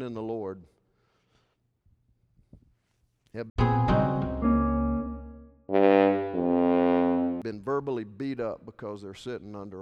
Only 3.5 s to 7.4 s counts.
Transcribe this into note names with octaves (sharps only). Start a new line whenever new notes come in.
A#2 B3 C4 G#4
C#3 G3 C4 D#4 F#4
C#2
A#3 C#4
G2
F2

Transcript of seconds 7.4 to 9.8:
been verbally beat up because they're sitting under